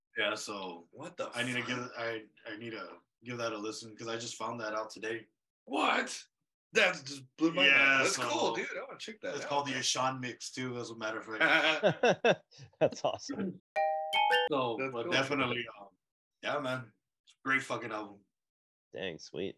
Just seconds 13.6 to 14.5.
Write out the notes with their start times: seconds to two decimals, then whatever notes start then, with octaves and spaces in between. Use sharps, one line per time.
13.76 D#5 G5
14.13 G#5 A5 C#7 G7
14.30 B4 G6 A6 F7 G7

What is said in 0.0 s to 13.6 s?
Yeah. So What the? I need to give I I need to give that a listen because I just found that out today. What? That just blew my Yeah, mind. That's so- cool, dude. I want to check that. It's out. called the Ihsahn mix too, as a matter of fact. That's awesome.